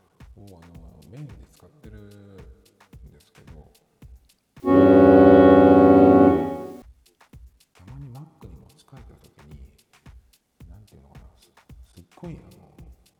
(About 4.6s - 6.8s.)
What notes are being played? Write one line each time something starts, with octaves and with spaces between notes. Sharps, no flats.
E2 G2 B3 C#4 F#4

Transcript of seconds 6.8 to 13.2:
たまに Mac に持ち替えた時に 何ていうのかなすっごいあの